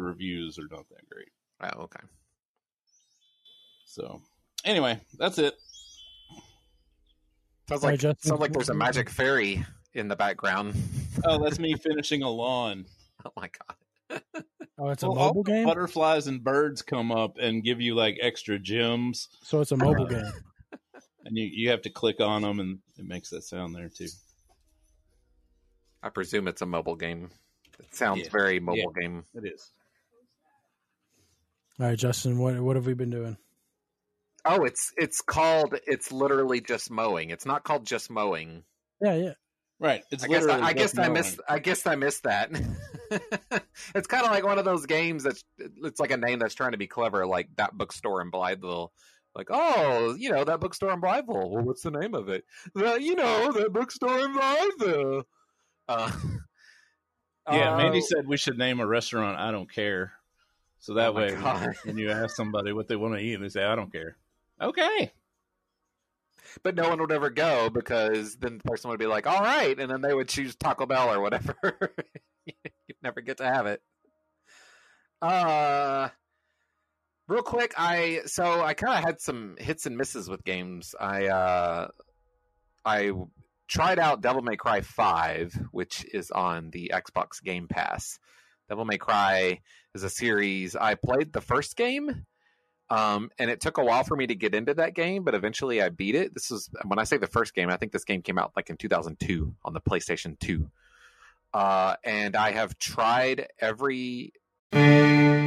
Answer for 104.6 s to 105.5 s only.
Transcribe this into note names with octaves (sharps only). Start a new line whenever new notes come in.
D3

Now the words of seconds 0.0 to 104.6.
reviews are not that great. Oh, okay. So anyway, that's it. Sounds like Justin. sounds like there's a magic fairy in the background. Oh, that's me finishing a lawn. Oh my god. Oh, it's a Well, mobile game. Butterflies and birds come up and give you like extra gems, So it's a mobile game. and you, you have to click on them, and it makes that sound there too. I presume it's a mobile game. It sounds Yeah. very mobile game. It is. All right, Justin. What what have we been doing? Oh, it's it's called it's literally just mowing. It's not called just mowing. Yeah, yeah. Right. It's I guess I, I just guess I missed I guess I missed that. it's kind of like one of those games that's it's like a name that's trying to be clever, like that bookstore in Blytheville. Like, oh, you know that bookstore in Blytheville. Well, what's the name of it? The, you know that bookstore in Blytheville. Uh, Yeah, Mandy said we should name a restaurant. I don't care. So that Oh way, God. when you ask somebody what they want to eat, and they say, "I don't care." Okay. but no one would ever go because then the person would be like, "All right," and then they would choose Taco Bell or whatever. You'd never get to have it. Uh, real quick, I so I kind of had some hits and misses with games. I uh, I tried out Devil May Cry Five, which is on the Xbox Game Pass. Devil May Cry is a series. I played the first game. Um, and it took a while for me to get into that game, but eventually I beat it. This is when I say the first game, I think this game came out like in 2002 on the PlayStation 2. Uh, and I have tried every